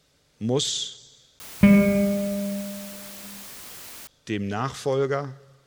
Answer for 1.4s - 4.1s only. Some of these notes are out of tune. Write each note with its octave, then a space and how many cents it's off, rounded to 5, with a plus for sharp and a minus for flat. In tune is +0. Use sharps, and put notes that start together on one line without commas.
G3 +40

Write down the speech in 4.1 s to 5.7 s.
dem Nachfolger